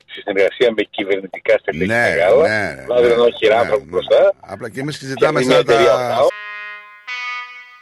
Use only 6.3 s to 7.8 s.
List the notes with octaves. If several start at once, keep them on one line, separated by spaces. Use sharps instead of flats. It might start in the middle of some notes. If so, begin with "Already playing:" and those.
Already playing: G#3
B3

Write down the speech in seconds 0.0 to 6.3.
Στη συνεργασία με κυβερνητικά στελέχη Ναι, μεγάλα, ναι, δηλαδή ναι, ένα χειράνθρωπο ναι, μπροστά. Απλά και εμείς συζητάμε Και μια σαν, τα, εταιρεία Founds.